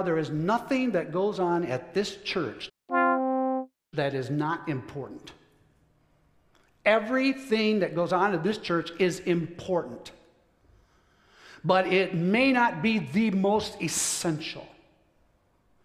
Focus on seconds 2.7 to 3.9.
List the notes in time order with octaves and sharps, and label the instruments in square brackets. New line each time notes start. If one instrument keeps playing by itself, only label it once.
[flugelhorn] C4 [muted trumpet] F4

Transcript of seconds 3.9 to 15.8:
that is not important. Everything that goes on at this church is important, but it may not be the most essential